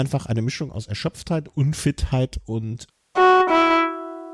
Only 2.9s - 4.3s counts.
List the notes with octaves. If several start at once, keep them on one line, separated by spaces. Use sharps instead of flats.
F#4
E4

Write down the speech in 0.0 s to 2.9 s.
einfach eine Mischung aus Erschöpftheit, Unfitheit und